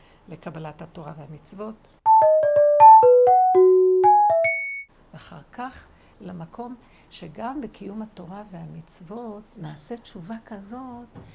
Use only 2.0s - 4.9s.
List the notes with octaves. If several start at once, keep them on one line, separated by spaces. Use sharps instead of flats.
A5
D#5
D5
D5
A5
B4
F#5
F#4
G#5
E5
C#7